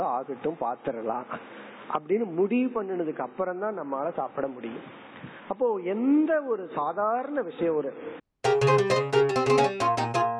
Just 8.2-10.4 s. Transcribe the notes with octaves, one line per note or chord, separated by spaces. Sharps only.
C#3 G4 A#4
C#3
G#4 C5
G3
C5 D#5
C#3
C#3 G4 A#4
G3
C4
C#3 C4
A#3 C#4
G3
A#2 C#4 F4
A#2 D#4 G4
A#2 F4 G#4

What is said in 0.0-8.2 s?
ஆகட்டும் பாத்துரலாம். அப்படின்னு முடிவு பண்ணினதுக்கு அப்புறம் தான் நம்மளால சாப்பிட முடியும். அப்போ எந்த ஒரு சாதாரண விஷயம் ஒரு